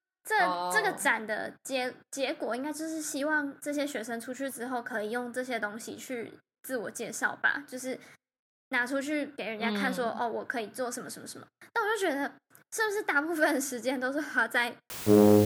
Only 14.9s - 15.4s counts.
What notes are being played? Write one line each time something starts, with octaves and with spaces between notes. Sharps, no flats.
G#2